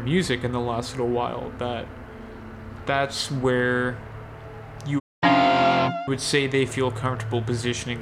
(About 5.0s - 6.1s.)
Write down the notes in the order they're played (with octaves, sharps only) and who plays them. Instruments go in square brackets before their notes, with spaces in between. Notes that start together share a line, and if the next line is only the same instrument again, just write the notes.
[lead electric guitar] C3 F3 [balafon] C#4 D4 [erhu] F5